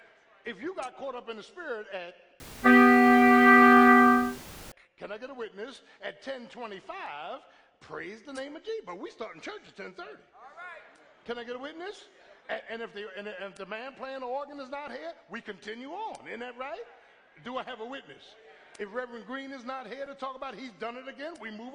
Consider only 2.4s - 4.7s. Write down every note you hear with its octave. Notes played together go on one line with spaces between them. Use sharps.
B3 G4